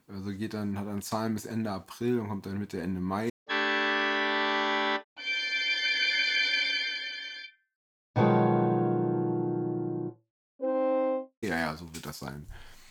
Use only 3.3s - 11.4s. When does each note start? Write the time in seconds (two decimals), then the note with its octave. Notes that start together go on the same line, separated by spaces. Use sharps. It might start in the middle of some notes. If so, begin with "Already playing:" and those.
3.49 A3 D4 G4 A5 B5 G#6
5.22 G6 A6 C7 D7
8.16 B2 D#3 F3 F#3 G#3
10.61 C4 D#4 C5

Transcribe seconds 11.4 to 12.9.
Ja, ja, so wird das sein.